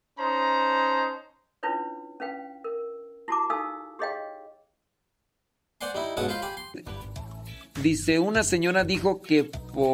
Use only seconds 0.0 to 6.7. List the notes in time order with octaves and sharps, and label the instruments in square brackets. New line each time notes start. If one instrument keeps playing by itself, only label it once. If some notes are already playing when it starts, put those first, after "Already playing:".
[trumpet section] C#4 D#4 C5 A5 A#5
[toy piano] C#4 D4 E4 F4 B4 C#5
C#4 B4 F5 G5
A#4
E4 F#4 G4 A5 A#5 D6
D#4 G4 A4 F5 G#5 E6
G4 G#4 C#5 D#5 F5 G5
[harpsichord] C5 D5 F#5 G#5 C6
G3 D#4 E4
B1 G#2 C#4 F#5 A5 D#6
F4 C5 B5 C6
G4 G#5 B5
C6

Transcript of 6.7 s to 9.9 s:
Dice, una señora dijo que,